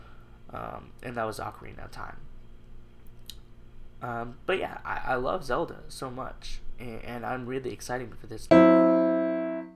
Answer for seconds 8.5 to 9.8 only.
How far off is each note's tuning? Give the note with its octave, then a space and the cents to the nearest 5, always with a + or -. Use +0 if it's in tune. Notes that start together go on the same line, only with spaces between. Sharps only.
F#3 -20 C4 +0 E4 -10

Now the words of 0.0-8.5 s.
um, and that was Ocarina of Time. Um, but yeah, I, I love Zelda so much, and, I'm really excited for this